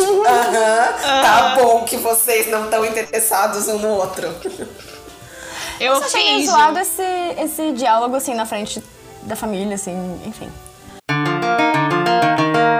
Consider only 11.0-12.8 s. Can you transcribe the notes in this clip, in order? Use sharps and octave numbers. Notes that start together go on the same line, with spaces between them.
D3
F3
A#3
D#4
D3
F3
A#3
D#3
D#3
A#3